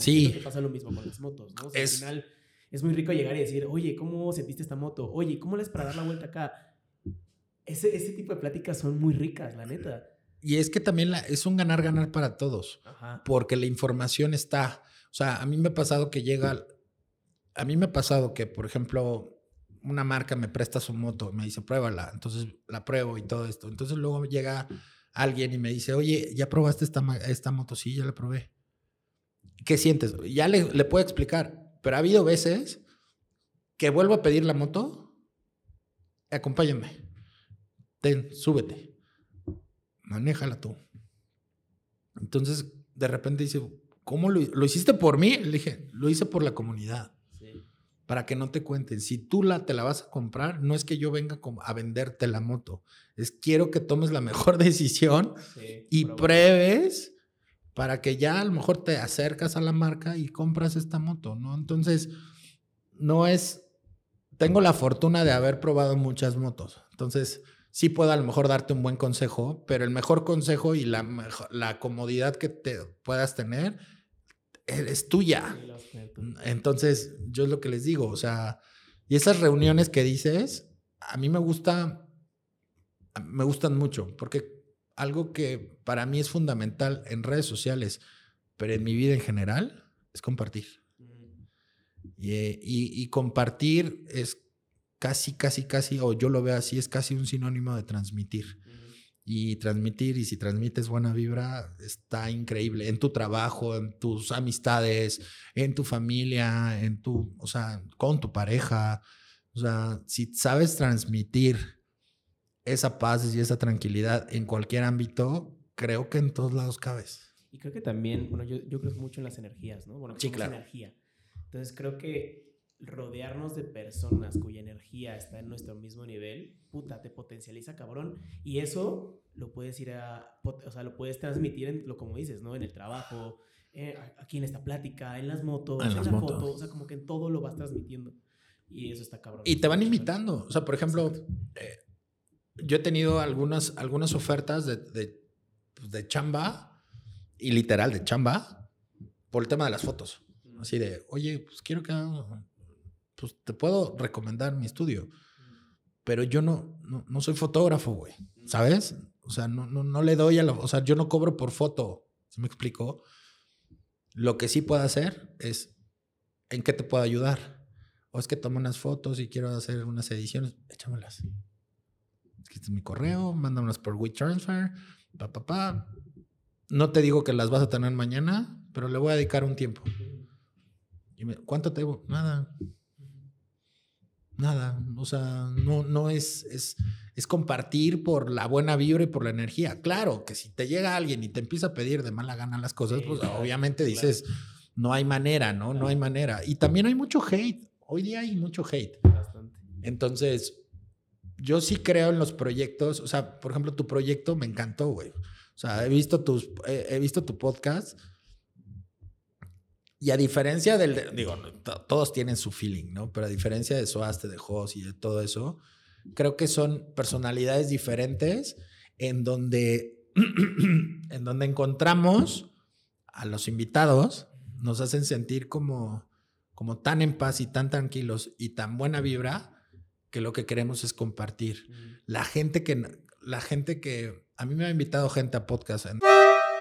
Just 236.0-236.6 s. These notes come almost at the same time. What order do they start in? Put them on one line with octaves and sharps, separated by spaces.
G4 D#5 E5